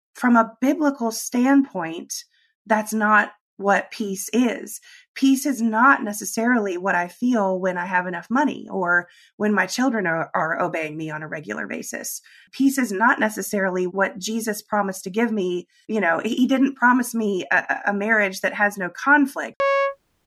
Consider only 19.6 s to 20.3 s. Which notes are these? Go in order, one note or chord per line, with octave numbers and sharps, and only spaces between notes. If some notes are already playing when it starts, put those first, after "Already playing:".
Already playing: C#5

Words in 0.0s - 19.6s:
from a biblical standpoint, that's not what peace is. Peace is not necessarily what I feel when I have enough money or when my children are, are, obeying me on a regular basis. Peace is not necessarily what Jesus promised to give me. You know, he didn't promise me a, a marriage that has no conflict.